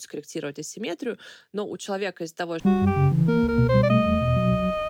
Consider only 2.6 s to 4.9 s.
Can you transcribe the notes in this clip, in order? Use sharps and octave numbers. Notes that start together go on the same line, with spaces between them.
G3 F#4
F#2 G4
C#3
E3
A#3 A#4
C#2
A#4
B2
C5
G3
D5
A3 D#5
E2
B2
F#3
C#2